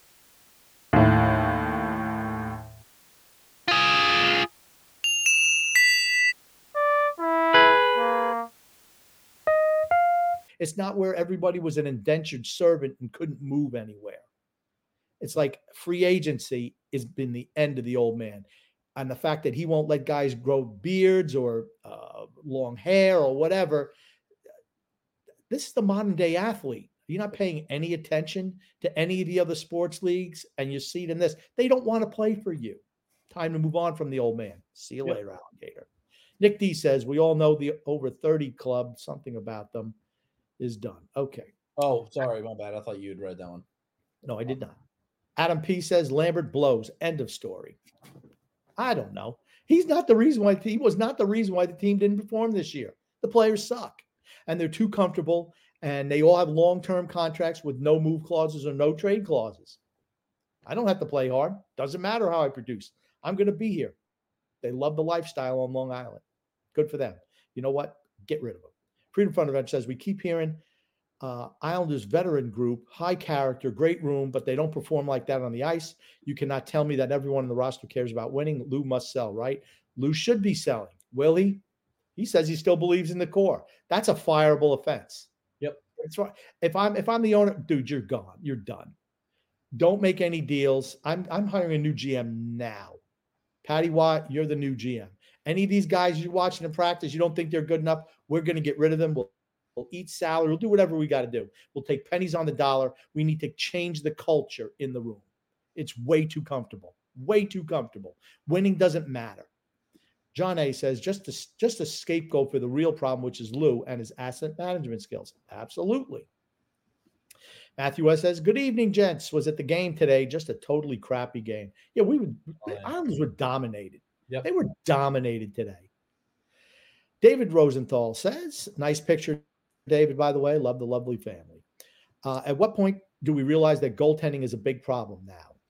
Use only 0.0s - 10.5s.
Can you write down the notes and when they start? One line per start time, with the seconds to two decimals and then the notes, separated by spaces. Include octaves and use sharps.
0.93 D#2 A2
3.68 F4 G#4
5.04 F7
5.26 E7
5.76 B6
6.75 D5
7.20 E4
7.54 G#4 B4
7.98 A#3
9.47 D#5
9.91 F5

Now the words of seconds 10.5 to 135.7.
It's not where everybody was an indentured servant and couldn't move anywhere. It's like free agency has been the end of the old man. And the fact that he won't let guys grow beards or uh, long hair or whatever. This is the modern day athlete. You're not paying any attention to any of the other sports leagues, and you see it in this. They don't want to play for you. Time to move on from the old man. See you yep. later, alligator. Nick D says we all know the over 30 club, something about them is done. Okay. Oh, sorry, my bad. I thought you had read that one. No, I did not. Adam P says Lambert blows. End of story. I don't know. He's not the reason why he was not the reason why the team didn't perform this year. The players suck and they're too comfortable and they all have long-term contracts with no move clauses or no trade clauses. I don't have to play hard. Doesn't matter how I produce. I'm going to be here. They love the lifestyle on Long Island. Good for them. You know what? Get rid of them. Freedom Front event says we keep hearing uh, Islanders veteran group, high character, great room, but they don't perform like that on the ice. You cannot tell me that everyone in the roster cares about winning. Lou must sell, right? Lou should be selling. Will he? He says he still believes in the core. That's a fireable offense. Yep. That's right. If I'm if I'm the owner, dude, you're gone. You're done. Don't make any deals. I'm I'm hiring a new GM now. Patty Roy, you're the new GM. Any of these guys you're watching in practice, you don't think they're good enough, we're going to get rid of them. We'll, we'll eat salary. We'll do whatever we got to do. We'll take pennies on the dollar. We need to change the culture in the room. It's way too comfortable. Way too comfortable. Winning doesn't matter. John A says just just a scapegoat for the real problem, which is Lou and his asset management skills. Absolutely. Matthew S says, Good evening, gents. Was at the game today. Just a totally crappy game. Yeah, we would oh, the Islanders were dominated. Yep. They were dominated today. David Rosenthal says, nice picture, David, by the way. Love the lovely family. Uh, at what point do we realize that goaltending is a big problem now?